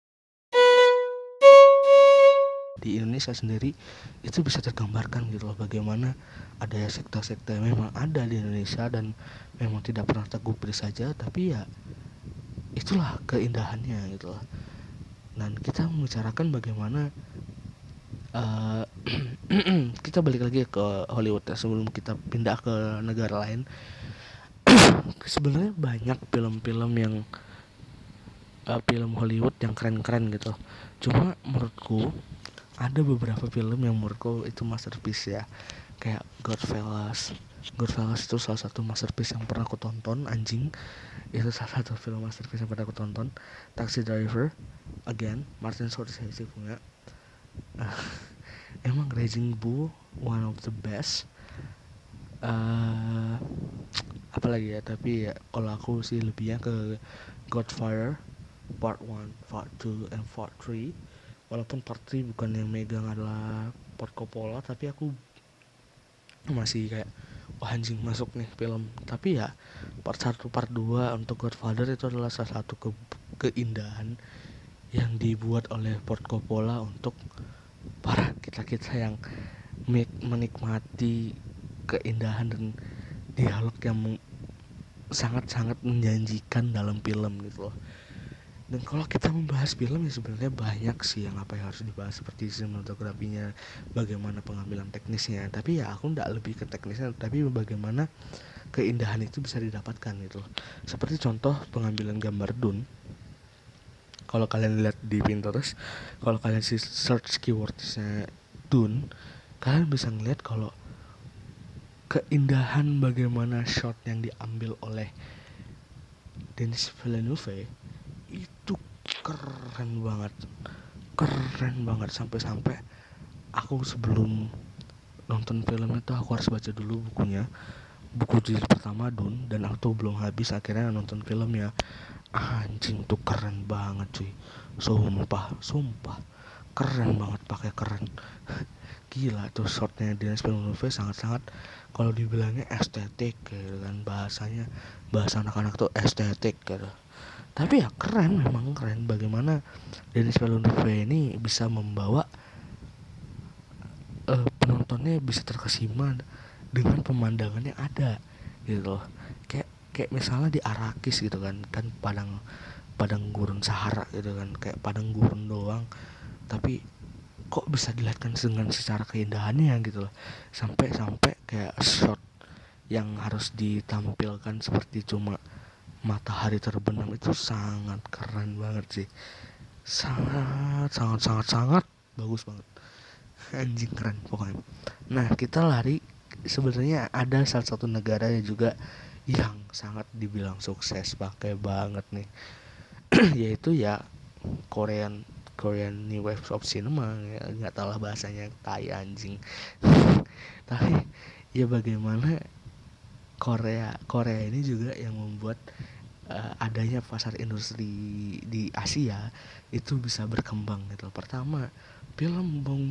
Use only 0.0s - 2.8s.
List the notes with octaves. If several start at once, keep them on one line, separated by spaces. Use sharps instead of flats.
B4
C#5
C#5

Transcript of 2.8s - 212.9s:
di Indonesia sendiri itu bisa tergambarkan gitu loh bagaimana ada sekte-sekte yang memang ada di Indonesia dan memang tidak pernah tergubris saja tapi ya itulah keindahannya gitu loh. Dan kita membicarakan bagaimana eh, kita balik lagi ke Hollywood ya sebelum kita pindah ke negara lain. Sebenarnya banyak film-film yang eh, film Hollywood yang keren-keren gitu. Cuma menurutku ada beberapa film yang menurutku itu masterpiece ya. Kayak Goodfellas Goodfellas itu salah satu masterpiece yang pernah aku tonton anjing. Itu salah satu film masterpiece yang pernah aku tonton. Taxi Driver again Martin Scorsese punya. Emang Raging Bull one of the best. Eh apalagi ya? Tapi ya kalau aku sih lebihnya ke Godfather part 1, part 2, and part 3 walaupun part 3 bukan yang megang adalah Port Coppola tapi aku masih kayak wah anjing masuk nih film. Tapi ya part 1 part 2 untuk Godfather itu adalah salah satu ke keindahan yang dibuat oleh Port Coppola untuk para kita-kita yang menikmati keindahan dan dialog yang sangat-sangat menjanjikan dalam film gitu loh dan kalau kita membahas film ya sebenarnya banyak sih yang apa yang harus dibahas seperti sinematografinya bagaimana pengambilan teknisnya. Tapi ya aku ndak lebih ke teknisnya tapi bagaimana keindahan itu bisa didapatkan gitu seperti contoh pengambilan gambar Dune. Kalau kalian lihat di Pinterest kalau kalian search keywordnya Dune kalian bisa ngeliat kalau keindahan bagaimana shot yang diambil oleh Denis Villeneuve keren banget. Keren banget sampai-sampai aku sebelum nonton film itu aku harus baca dulu bukunya. Buku jilid pertama Dun dan aku tuh belum habis akhirnya nonton filmnya anjing tuh keren banget cuy. Sumpah sumpah. Keren banget pakai keren. Gila tuh shotnya Denis Villeneuve sangat-sangat kalau dibilangnya estetik gitu kan bahasanya. Bahasa anak-anak tuh estetik gitu tapi ya keren memang keren. Bagaimana Denis Villeneuve ini bisa membawa eh, penontonnya bisa terkesima dengan pemandangan yang ada gitu loh. Kayak kayak misalnya di Arakis gitu kan kan padang padang gurun Sahara gitu kan kayak padang gurun doang. Tapi kok bisa dilihatkan dengan secara keindahannya gitu loh. Sampai sampai kayak shot yang harus ditampilkan seperti cuma matahari terbenam itu sangat keren banget sih. Sangat sangat sangat sangat bagus banget. Anjing keren pokoknya. Nah kita lari sebenarnya ada salah satu negara yang juga yang sangat dibilang sukses pakai banget nih. Yaitu ya Korean Korean New Wave of Cinema. Ya, nggak tahu lah bahasanya tai anjing. Tapi ya bagaimana Korea Korea ini juga yang membuat eh, adanya pasar industri di Asia itu bisa berkembang gitu pertama film Bong